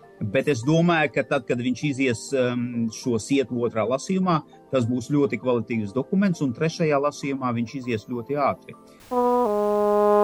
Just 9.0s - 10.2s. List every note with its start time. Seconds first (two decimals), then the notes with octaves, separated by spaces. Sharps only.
9.12 B3
9.46 G#3